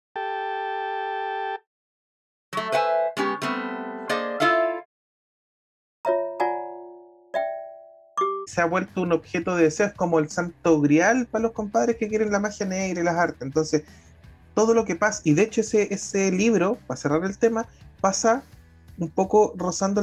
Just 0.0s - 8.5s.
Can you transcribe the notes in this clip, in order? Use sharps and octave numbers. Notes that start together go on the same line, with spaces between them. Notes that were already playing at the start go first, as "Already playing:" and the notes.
G4 A4 G5 A5
F#3 A3
B4 C5 E5 F#5 G#5
G#3 B3 C#4 G4
G3 A3 B3 C4
A#3 G#4 C5 D5 D#5
E4 F4 A4 E5 F5
F4 C#5 E5 A#5
F4 D5 F#5 G#5 A#5
D5 E5 G5
G4 D6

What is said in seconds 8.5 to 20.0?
se ha vuelto un objeto de deseo, es como el santo grial para los compadres que quieren la magia negra y las artes. Entonces, todo lo que pasa, y de hecho ese, ese libro, para cerrar el tema, pasa un poco rozando